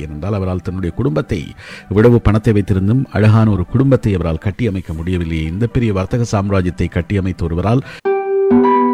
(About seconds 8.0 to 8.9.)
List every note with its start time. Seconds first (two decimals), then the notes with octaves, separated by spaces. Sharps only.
8.05 G4
8.50 B3
8.64 B5